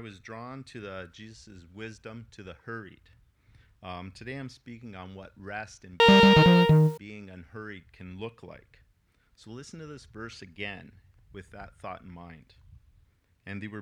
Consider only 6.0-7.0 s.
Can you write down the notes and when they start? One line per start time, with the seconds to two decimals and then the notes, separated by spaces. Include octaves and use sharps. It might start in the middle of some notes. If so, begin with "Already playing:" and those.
Already playing: A#4
6.08 G3
6.23 G3
6.36 D#3
6.46 F3
6.69 D#3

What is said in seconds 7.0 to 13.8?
being unhurried can look like. So listen to this verse again with that thought in mind. And they were